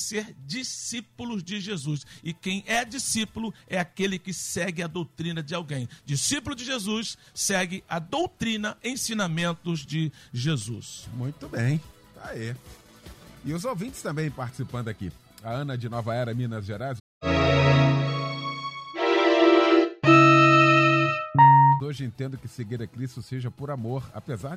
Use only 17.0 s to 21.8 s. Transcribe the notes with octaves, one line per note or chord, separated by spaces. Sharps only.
E2 C#3 A#4 C#5 E5 D#6
C#6
E4 F4 G4 A#4 D5 E5
C#3 E4 D#5 E6
C#3 A#5